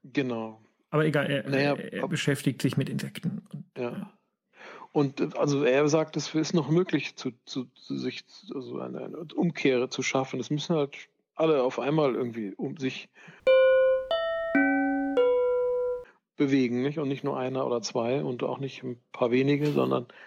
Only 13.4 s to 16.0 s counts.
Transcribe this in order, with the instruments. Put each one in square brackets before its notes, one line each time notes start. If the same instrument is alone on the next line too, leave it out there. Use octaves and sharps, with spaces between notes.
[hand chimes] C5
E5
C#4
B4